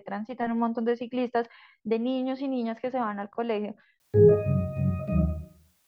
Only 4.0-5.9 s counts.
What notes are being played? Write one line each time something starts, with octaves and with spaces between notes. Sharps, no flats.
G#2 E3 G#4
D#5
F#2 C#3 F#3
F#2 C#3 F#3
D#2 D#3 F#3 D#5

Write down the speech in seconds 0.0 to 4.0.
transitan un montón de ciclistas, de niños y niñas que se van al colegio